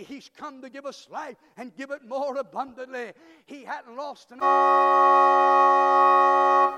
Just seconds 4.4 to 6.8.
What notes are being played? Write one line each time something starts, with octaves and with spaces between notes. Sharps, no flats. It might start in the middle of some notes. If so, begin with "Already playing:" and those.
C#4 F#4 D#5 D#6